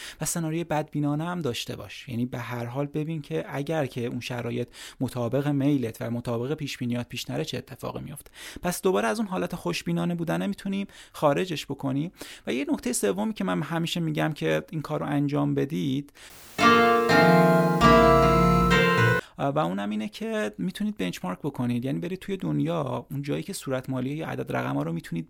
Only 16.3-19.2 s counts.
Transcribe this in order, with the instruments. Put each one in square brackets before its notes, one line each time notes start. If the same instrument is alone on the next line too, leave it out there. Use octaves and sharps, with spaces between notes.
[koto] A#3 F4 A4
[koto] D#3 F3 C4 [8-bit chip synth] E5 G#5 F6
[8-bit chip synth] A#1 C#3 E6 [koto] A#3 E4
[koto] F3
A4 A#4 C5
[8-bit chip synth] A#2 [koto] B4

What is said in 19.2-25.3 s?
و اونم اینه که می‌تونید benchmark بکنید. یعنی برید توی دنیا اون جایی که صورت مالی یا عدد رقم ها رو می‌تونید